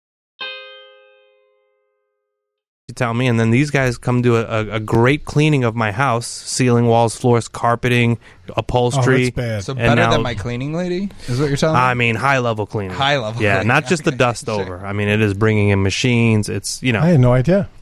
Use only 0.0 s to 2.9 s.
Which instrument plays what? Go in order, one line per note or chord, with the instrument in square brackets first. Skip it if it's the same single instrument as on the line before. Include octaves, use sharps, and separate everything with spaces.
[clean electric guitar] G#4 C5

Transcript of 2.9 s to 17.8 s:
You tell me, and then these guys come do a, a, a great cleaning of my house: ceiling, walls, floors, carpeting, upholstery. Oh, that's bad. So better now- than my cleaning lady is what you're telling me. I mean, high level cleaning. High level Yeah, cleaning, not just the dust over. I mean, it is bringing in machines. It's you know, I had no idea.